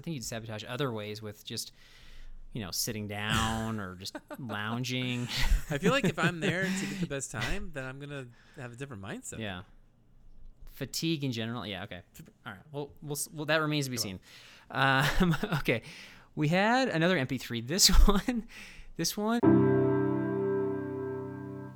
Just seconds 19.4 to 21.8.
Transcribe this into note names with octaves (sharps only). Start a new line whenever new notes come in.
G2 C3 E4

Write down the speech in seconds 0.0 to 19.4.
think you'd sabotage other ways with just, you know, sitting down or just lounging. I feel like if I'm there to get the best time, then I'm gonna have a different mindset. Yeah. Fatigue in general. Yeah. Okay. All right. Well, we'll, well that remains to be seen. Um, okay. We had another MP3. This one, this one